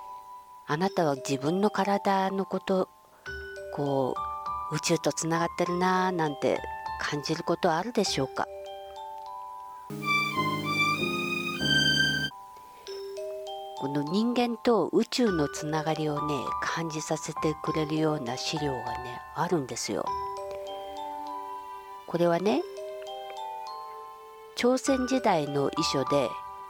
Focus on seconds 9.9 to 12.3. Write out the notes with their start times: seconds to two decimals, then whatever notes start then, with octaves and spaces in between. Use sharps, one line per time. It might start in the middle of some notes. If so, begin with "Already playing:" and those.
Already playing: D3 G#3 D#4 G#4
10.05 D6
10.36 G#2 D#3 G#3 D4 F4 C6
10.67 D6
10.97 F3 G#3 C4 D#6
11.59 D2 D3 G#3 C4 D#4 G6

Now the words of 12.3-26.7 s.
この人間と宇宙のつながりをね感じさせてくれるような資料がねあるんですよ。これはね朝鮮時代の遺書で